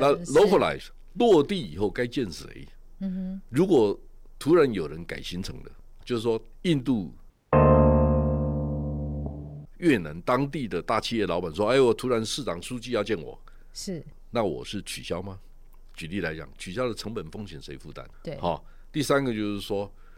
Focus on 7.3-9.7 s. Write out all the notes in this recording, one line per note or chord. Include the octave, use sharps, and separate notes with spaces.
D2 A#3 A4 C5 D#5 A5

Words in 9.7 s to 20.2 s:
越南当地的大企业老板说：“哎，我突然市长书记要见我，是那我是取消吗？”举例来讲，取消的成本风险谁负担？对，好。第三个就是说，